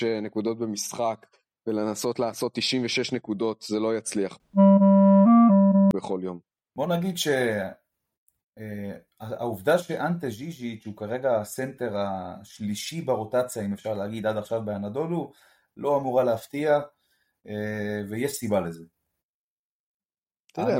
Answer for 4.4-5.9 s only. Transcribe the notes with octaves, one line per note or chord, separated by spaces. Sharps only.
G3
G3
A#3
G3
G3